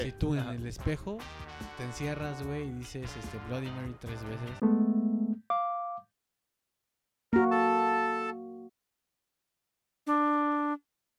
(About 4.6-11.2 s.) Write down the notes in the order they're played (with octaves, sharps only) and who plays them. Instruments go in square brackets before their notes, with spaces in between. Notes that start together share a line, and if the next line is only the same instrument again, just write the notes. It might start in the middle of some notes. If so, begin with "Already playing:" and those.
[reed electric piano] G#3 A3 B3
F5 D6
[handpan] A#3 F#4 [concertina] A#4
[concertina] A4 A5
[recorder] D4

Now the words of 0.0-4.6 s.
si tú en el espejo te encierras, güey, y dices este Bloody Mary tres veces.